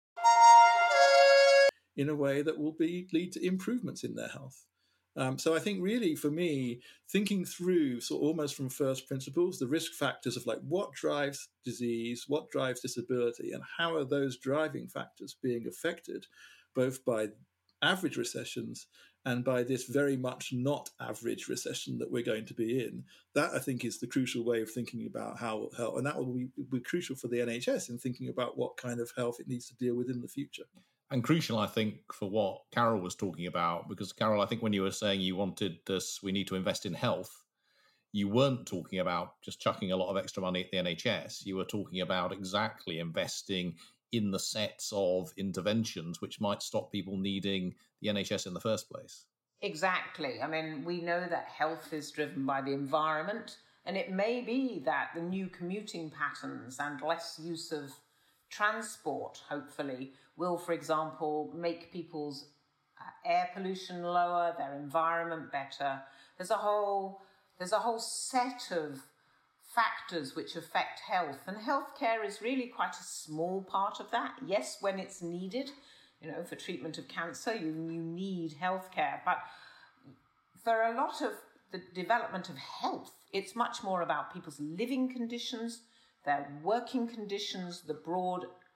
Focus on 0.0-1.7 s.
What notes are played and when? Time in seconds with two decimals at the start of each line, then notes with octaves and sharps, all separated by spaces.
0.23 F5 A#5
0.40 A#5
0.89 D5
0.94 C#5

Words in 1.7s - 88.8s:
in a way that will be lead to improvements in their health. Um, so I think really for me, thinking through so almost from first principles, the risk factors of like what drives disease, what drives disability, and how are those driving factors being affected both by average recessions and by this very much not average recession that we're going to be in. That I think is the crucial way of thinking about how health, and that will be, be crucial for the NHS in thinking about what kind of health it needs to deal with in the future. And crucial, I think, for what Carol was talking about, because Carol, I think when you were saying you wanted this, we need to invest in health, you weren't talking about just chucking a lot of extra money at the NHS. You were talking about exactly investing in the sets of interventions which might stop people needing the NHS in the first place. Exactly. I mean, we know that health is driven by the environment, and it may be that the new commuting patterns and less use of transport, hopefully, will, for example, make people's uh, air pollution lower, their environment better. There's a whole there's a whole set of factors which affect health, and healthcare is really quite a small part of that. Yes, when it's needed, you know, for treatment of cancer, you, you need healthcare, but for a lot of the development of health, it's much more about people's living conditions, their working conditions, the broad